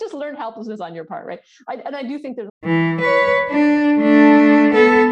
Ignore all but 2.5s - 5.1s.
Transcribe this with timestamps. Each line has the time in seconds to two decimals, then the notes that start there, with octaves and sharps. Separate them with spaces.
2.64 E3
3.00 B4 C#5
3.50 D4
4.00 A3 D4
4.74 B3 A4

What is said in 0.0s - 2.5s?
just learned helplessness on your part, right? I, and I do think there's